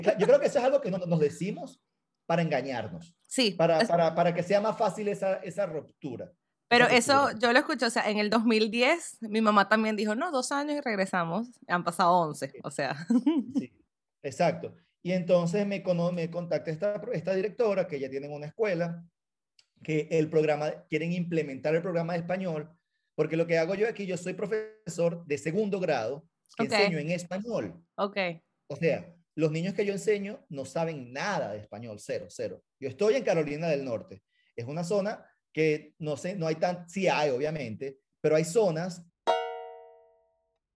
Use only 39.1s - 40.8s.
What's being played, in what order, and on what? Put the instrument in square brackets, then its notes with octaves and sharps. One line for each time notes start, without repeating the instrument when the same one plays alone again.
[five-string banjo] A#4 E5 F#5